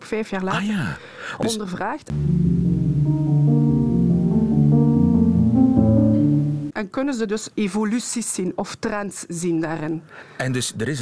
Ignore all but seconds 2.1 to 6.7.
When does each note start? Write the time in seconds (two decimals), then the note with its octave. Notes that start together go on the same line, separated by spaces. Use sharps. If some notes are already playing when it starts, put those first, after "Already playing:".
Already playing: D2
2.23 F3
2.44 C2
2.65 D#3
2.85 D3
3.05 D#4
3.27 D3
3.47 A#3
3.69 C2
3.89 F3
4.10 D#2
4.31 A3
4.51 D3
4.72 A#3
4.93 F2
5.14 A3
5.35 A#2
5.55 C4
5.77 A2
5.97 D4
6.18 D3
6.38 D4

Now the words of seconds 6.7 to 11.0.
en kunnen ze dus evoluties zien of trends zien daarin. En dus er is